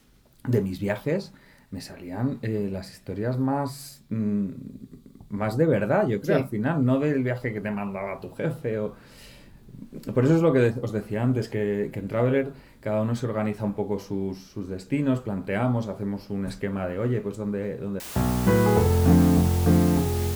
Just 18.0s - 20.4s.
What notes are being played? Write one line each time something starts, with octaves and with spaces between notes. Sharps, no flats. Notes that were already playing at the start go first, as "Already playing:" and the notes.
B1
A2 F#3 B4
G#4
F1 A4
F2 D3 F3 A3
F1
F2 D3 F3 A3
F1 G#4